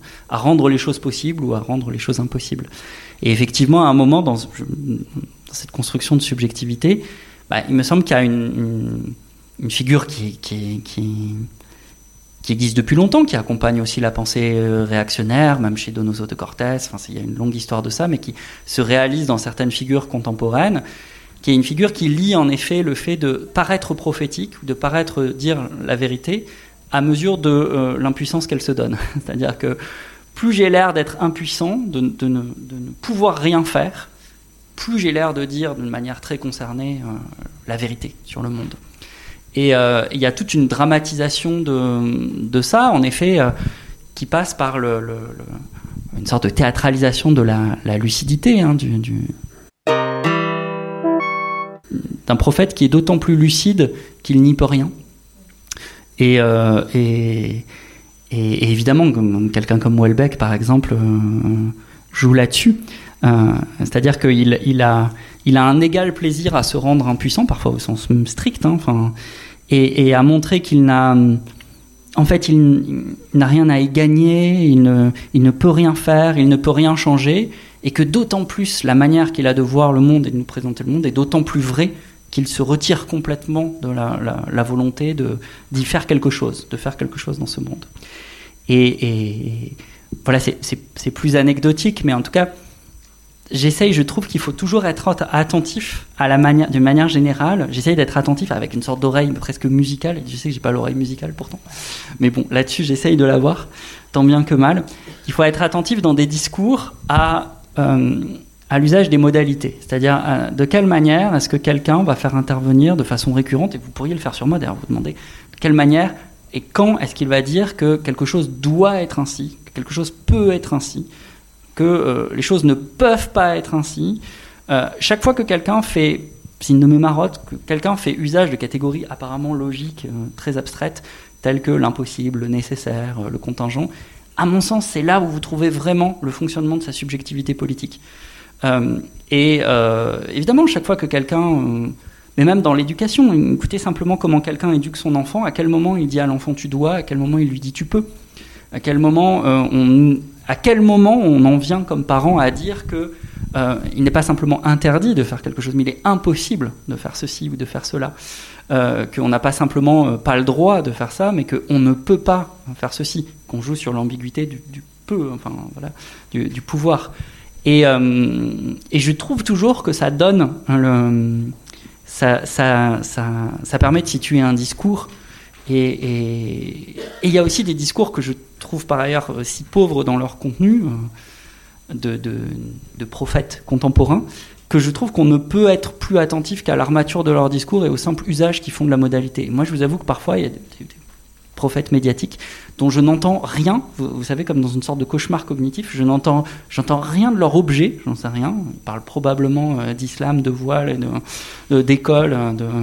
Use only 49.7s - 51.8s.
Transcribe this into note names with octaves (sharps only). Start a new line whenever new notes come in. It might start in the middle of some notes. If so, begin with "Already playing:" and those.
C3 A#4 D#5
E3 G3
E4
C#6